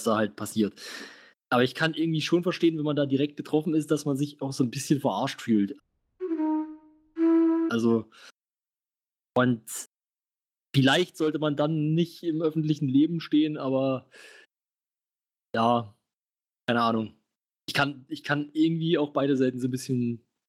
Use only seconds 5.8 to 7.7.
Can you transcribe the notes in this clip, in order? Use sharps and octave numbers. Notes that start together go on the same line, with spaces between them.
F#4
E4
D#4
E4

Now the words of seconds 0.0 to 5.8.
da halt passiert. Aber ich kann irgendwie schon verstehen, wenn man da direkt betroffen ist, dass man sich auch so ein bisschen verarscht fühlt.